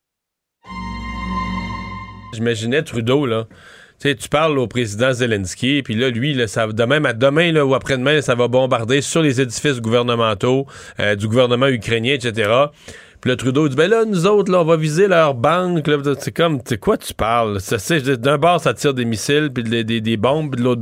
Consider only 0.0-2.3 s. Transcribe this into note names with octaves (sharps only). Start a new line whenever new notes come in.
A#1 G#2 F#3 A#5 C6